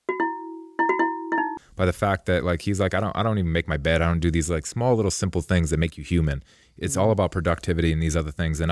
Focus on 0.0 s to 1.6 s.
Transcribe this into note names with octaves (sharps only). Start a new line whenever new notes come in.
F#4
E4
E4
F#4
E4
E4
D#4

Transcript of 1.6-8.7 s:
by the fact that like he's like I don't I don't even make my bed. I don't do these like small little simple things that make you human. It's mm-hmm. all about productivity and these other things, and